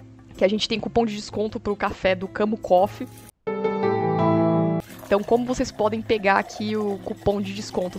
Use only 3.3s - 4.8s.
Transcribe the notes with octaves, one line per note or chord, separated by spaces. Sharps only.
G3 A4
G3 A4
A2 G4
E3
A2 E4
E3
G3